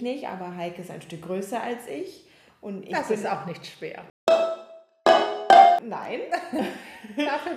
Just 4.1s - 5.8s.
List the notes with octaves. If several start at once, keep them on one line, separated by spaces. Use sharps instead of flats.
E5
G#4 E5 F#5
F5 G5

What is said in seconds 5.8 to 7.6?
Nein. Dafür